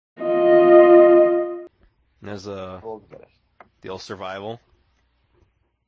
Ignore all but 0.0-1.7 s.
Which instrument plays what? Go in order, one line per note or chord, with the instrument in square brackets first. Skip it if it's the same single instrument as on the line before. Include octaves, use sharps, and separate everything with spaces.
[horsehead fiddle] F4 D#5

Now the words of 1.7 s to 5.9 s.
There's uh the fittest. the old survival.